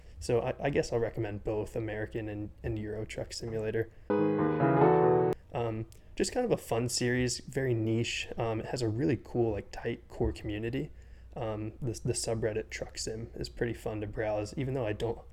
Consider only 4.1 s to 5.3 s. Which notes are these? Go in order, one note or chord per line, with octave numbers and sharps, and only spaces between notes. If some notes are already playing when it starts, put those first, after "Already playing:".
Already playing: G#2 G#4 B4
D#3
D#2
C#3 E3
G#4
E2 F#4 A4
B2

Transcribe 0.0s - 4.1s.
So I, I guess I'll recommend both American and, and Euro Truck Simulator.